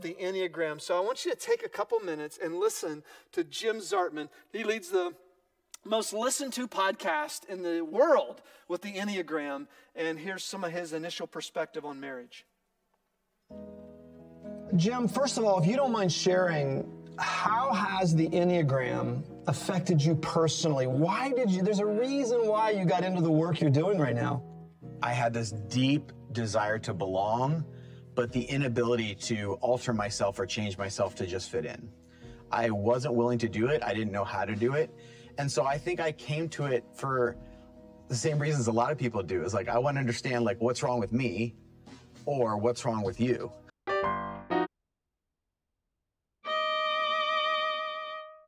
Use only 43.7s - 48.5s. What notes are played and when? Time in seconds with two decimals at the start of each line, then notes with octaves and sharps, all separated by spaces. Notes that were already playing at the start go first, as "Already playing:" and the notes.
43.87 G4 D5
44.03 G1 C6
44.50 F3 D#4 F#4
46.47 D#5 D6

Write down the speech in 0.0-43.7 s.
the Enneagram. So I want you to take a couple minutes and listen to Jim Zartman. He leads the most listened to podcast in the world with the Enneagram, and here's some of his initial perspective on marriage. Jim, first of all, if you don't mind sharing how has the Enneagram affected you personally? Why did you, there's a reason why you got into the work you're doing right now. I had this deep desire to belong, but the inability to alter myself or change myself to just fit in. I wasn't willing to do it. I didn't know how to do it. And so I think I came to it for the same reasons a lot of people do. Is like I want to understand like what's wrong with me or what's wrong with you,